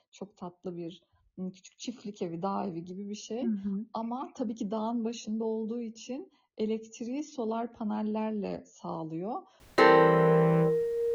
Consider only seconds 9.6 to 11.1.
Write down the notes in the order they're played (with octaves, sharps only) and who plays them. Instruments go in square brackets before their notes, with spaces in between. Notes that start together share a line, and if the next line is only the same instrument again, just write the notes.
[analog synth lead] E3 [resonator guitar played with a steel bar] G3 C4 A4 [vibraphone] A#4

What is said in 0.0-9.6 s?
Çok tatlı bir hmm, küçük çiftlik evi, dağ evi gibi bir şey. Hı hı. Ama tabii ki dağın başında olduğu için elektriği solar panellerle sağlıyor